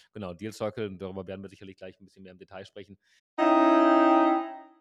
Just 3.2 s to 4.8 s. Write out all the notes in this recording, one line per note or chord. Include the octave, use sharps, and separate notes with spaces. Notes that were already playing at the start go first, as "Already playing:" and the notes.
C#4 D#4 E4 G5